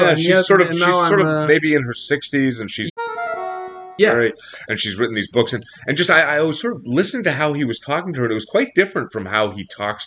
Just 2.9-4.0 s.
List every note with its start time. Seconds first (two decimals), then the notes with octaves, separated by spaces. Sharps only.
2.98 A#4
3.07 A4
3.17 F5
3.26 E5
3.36 F#4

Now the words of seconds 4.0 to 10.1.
Yeah. very and she's written these books, and and just I, I was sort of listening to how he was talking to her, and it was quite different from how he talks